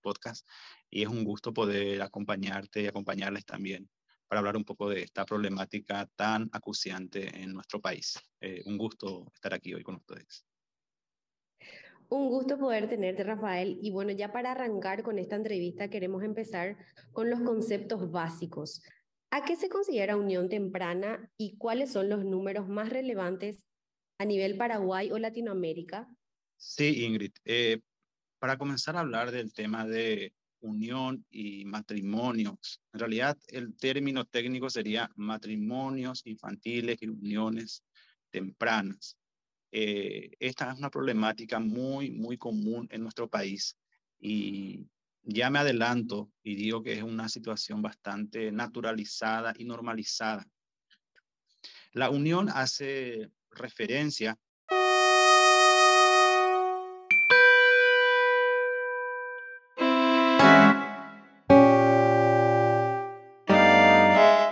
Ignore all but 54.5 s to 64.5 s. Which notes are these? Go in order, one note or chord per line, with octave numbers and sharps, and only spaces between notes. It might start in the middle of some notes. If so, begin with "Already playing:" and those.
F#4 D#5
D7
B4 G6
C4 E4
E3 G#3 C#4 F#4 E5
A#2 C#4 G4
G2 G3 A3 B3 D#4 D5 F5
G#3 E5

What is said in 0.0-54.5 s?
podcast. Y es un gusto poder acompañarte y acompañarles también para hablar un poco de esta problemática tan acuciante en nuestro país. Eh, un gusto estar aquí hoy con ustedes. Un gusto poder tenerte, Rafael. Y bueno, ya para arrancar con esta entrevista, queremos empezar con los conceptos básicos. ¿A qué se considera unión temprana y cuáles son los números más relevantes a nivel Paraguay o Latinoamérica? Sí, Ingrid. Eh, para comenzar a hablar del tema de unión y matrimonios, en realidad el término técnico sería matrimonios infantiles y uniones tempranas. Eh, esta es una problemática muy, muy común en nuestro país y ya me adelanto y digo que es una situación bastante naturalizada y normalizada. La unión hace referencia